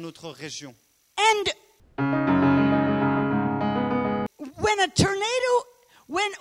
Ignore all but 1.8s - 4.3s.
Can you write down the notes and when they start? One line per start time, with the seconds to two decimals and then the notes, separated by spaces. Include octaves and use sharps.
1.98 C#3
2.12 D#4
2.27 F#2
2.42 C#3
2.57 G#3
2.72 D#4
2.87 G#3
3.01 C#3
3.17 G#3
3.31 G#2
3.45 G#2
3.61 G#3
3.75 B3
3.90 B3
4.04 G#3